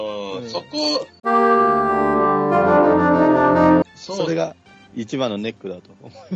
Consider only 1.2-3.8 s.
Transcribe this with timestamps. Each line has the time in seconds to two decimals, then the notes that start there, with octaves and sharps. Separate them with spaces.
1.25 A#3 G4
1.56 D2
1.88 D3
2.19 G3
2.51 F2 F4
2.65 D4
2.81 F2 D#4
2.97 D4
3.12 C3 D#4
3.34 D4
3.44 F2
3.54 D#4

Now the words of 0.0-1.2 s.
んん、そこ、い。